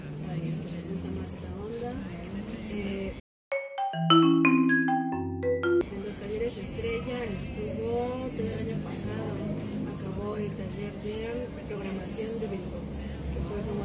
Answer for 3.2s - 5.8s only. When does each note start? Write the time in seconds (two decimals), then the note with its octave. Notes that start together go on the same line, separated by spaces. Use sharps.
3.52 C#5
3.78 G5
3.93 E3
4.10 E4
4.23 C#4
4.45 C4
4.69 G#6
4.88 G5
5.12 F#2
5.43 B4
5.63 F4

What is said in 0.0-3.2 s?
para que les gusta más esa onda. Eh,